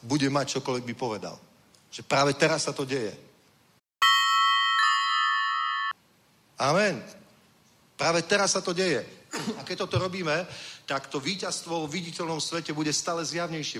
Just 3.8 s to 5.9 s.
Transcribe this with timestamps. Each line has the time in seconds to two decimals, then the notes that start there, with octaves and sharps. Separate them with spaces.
4.02 C#6 E6 A#6 B6 G7
4.79 D#6 A6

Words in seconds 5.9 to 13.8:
Amen. Práve teraz sa to deje. A keď toto robíme, tak to víťazstvo v viditeľnom svete bude stále zjavnejšie.